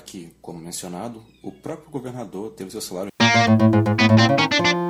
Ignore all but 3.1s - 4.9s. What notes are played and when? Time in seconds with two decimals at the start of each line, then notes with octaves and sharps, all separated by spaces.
3.20 A#2 A#3
3.34 A#2
3.47 A2
3.59 A2
3.73 G#2
3.86 G#2
3.99 A2 B3
4.09 A2
4.19 A#2 C4
4.29 C#3
4.38 D#3 C#4
4.52 D4
4.59 F3
4.65 D4